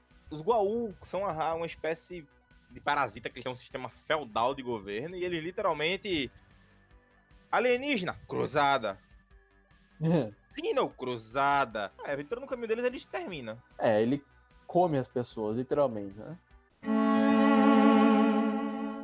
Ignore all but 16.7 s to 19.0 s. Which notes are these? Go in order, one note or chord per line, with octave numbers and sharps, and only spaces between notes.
A3 C#4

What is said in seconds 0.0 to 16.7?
os Guaú são uma, uma espécie de parasita que tem um sistema feudal de governo, e eles literalmente. Alienígena, cruzada. Sino cruzada. É, entrando no caminho deles, ele termina. É, ele come as pessoas, literalmente, né?